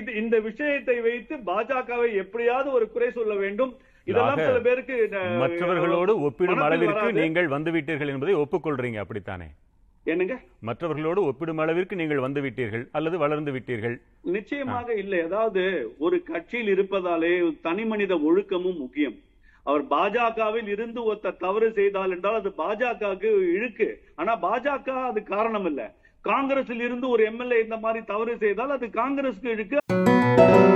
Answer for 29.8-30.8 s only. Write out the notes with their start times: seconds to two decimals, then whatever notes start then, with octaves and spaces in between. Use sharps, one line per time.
29.89 F#3
30.06 B3
30.22 B2
30.37 F#3 E5
30.48 F#3
30.53 G3 B3